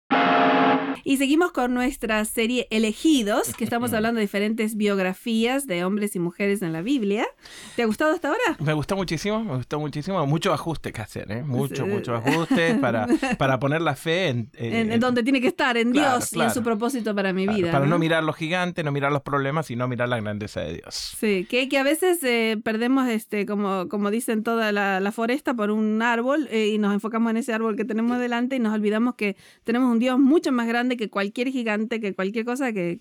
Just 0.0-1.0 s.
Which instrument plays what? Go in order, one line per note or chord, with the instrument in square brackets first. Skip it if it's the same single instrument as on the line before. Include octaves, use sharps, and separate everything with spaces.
[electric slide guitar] C4 C#4 A4 B4 D#5 F5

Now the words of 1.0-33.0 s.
Y seguimos con nuestra serie Elegidos, que estamos hablando de diferentes biografías de hombres y mujeres en la Biblia. ¿Te ha gustado hasta ahora? Me gustó muchísimo, me gustó muchísimo. Mucho ajuste que hacer, ¿eh? Mucho, mucho ajuste para, para poner la fe en, en, donde tiene que estar, en Dios y en su propósito para mi vida. Para ¿no? mirar lo gigante, no mirar los problemas, sino mirar la grandeza de Dios. Sí, que, que a veces eh, perdemos, este, como, como dicen, toda la, la foresta por un árbol eh, y nos enfocamos en ese árbol que tenemos delante y nos olvidamos que tenemos un Dios mucho más grande que cualquier gigante, que cualquier cosa que...